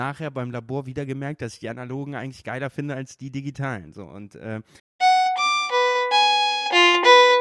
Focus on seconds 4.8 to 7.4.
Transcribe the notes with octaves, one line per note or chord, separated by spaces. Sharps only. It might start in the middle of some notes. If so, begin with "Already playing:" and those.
F#5
D6
B4
G#5
F4
B4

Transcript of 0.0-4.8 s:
nachher beim Labor wieder gemerkt, dass ich die analogen eigentlich geiler finde als die digitalen. So und äh,